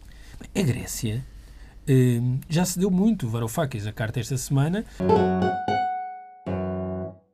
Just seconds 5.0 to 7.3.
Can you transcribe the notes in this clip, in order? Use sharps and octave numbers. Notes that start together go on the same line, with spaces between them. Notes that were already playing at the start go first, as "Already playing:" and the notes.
Already playing: F#2 F#3
A4
F#4
F#5
F#5
F#2 E3